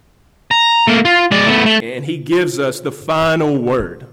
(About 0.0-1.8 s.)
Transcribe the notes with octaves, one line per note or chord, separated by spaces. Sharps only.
A#5
A3 A#3
F4
G#3 D5
A3 B3
A3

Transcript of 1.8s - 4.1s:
And he gives us the final word.